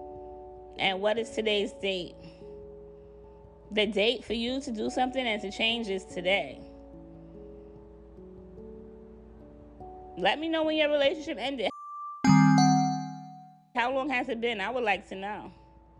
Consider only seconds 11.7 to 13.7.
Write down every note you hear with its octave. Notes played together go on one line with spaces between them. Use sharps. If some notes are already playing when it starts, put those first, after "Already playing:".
Already playing: D6
D#3 G3 C4 G#5
F#5